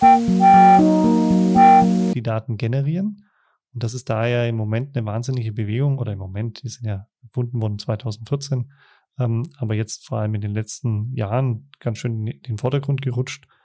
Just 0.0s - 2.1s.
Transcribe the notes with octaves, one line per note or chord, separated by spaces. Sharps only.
A#3 G5
F#3
G5
F#3
D#4
A#3
F#3
A#3 G5
F#3